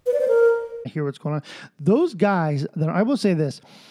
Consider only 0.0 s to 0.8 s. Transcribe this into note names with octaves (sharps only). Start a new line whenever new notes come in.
B4
D5
C5
A#4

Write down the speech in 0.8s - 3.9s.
of hear what's going on. Those guys that I will say this,